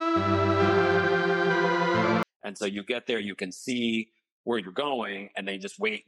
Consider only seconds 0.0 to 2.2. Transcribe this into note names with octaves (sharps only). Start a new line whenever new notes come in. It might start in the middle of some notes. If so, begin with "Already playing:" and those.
Already playing: E4
G2
F3 G4
F3
F3 B4
A2 C5
D5